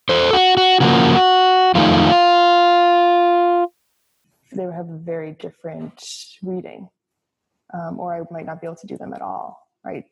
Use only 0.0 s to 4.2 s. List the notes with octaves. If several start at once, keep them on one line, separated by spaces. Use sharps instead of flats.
A4 C5
F#4
F#4
C#3 F3 A#3 F#4
F2 D#3 A3 D#4 F4